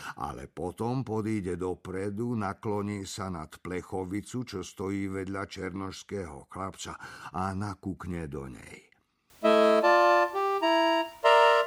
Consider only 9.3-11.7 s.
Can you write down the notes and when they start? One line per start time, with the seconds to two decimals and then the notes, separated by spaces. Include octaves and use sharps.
9.44 A3 E4 D#5 E5
9.83 F4 D5 A5
10.34 G4
10.62 E4 A#5
11.24 A#4 D5 E5 A#5 C6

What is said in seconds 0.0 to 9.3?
ale potom podíde dopredu, nakloní sa nad plechovicu, čo stojí vedľa černožského chlapca a nakúkne do nej.